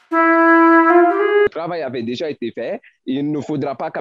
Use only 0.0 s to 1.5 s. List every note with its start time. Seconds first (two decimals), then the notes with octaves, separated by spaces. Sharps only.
0.11 E4
0.90 F4
1.10 G4
1.19 G#4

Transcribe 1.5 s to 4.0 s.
travail avait déjà été fait. Il ne faudra pas quand